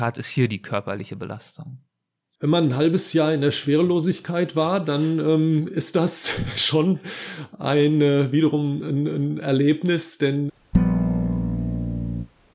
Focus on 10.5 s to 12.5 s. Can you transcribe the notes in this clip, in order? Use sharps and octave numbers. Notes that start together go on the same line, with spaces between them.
A#1 F3 G3 B3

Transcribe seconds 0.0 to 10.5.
hart ist hier die körperliche Belastung? Wenn man ein halbes Jahr in der Schwerelosigkeit war, dann ähm, ist das schon ein äh, wiederum ein, ein, Erlebnis, denn